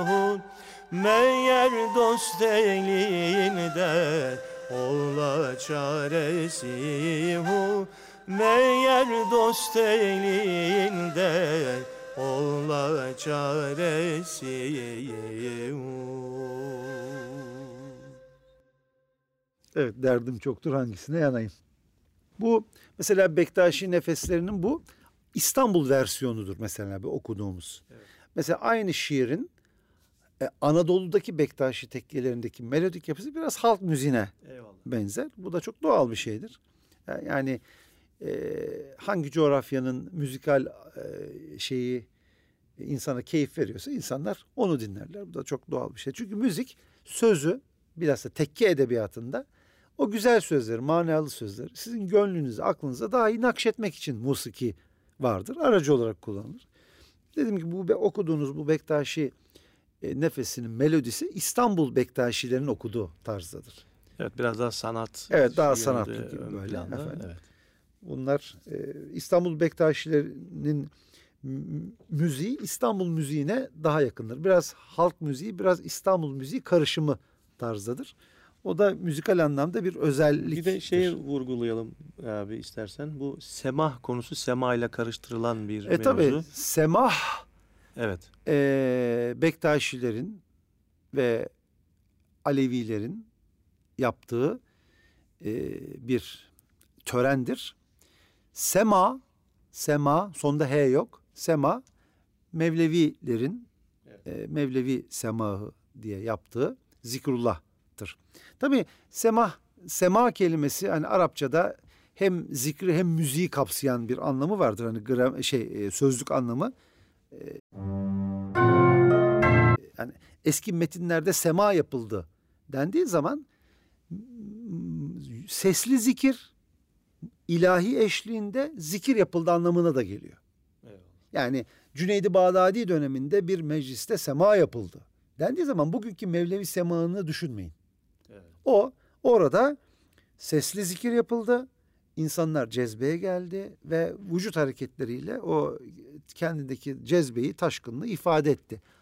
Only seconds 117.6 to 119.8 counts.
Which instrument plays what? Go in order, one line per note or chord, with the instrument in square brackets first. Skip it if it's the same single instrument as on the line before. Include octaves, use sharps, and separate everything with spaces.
[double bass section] G2
[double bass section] A2 C3 F3 [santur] F4 F#5
[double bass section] A3 [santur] D#5
[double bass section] F1 A#2 D3 [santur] C5 E5 A5